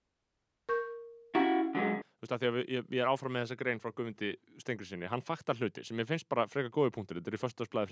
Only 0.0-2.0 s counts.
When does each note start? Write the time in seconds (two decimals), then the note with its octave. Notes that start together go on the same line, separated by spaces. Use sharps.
0.69 A#4 C#6 G6
1.35 C#4 E4 F#4 G4 A#5
1.75 D3 F#3 G#3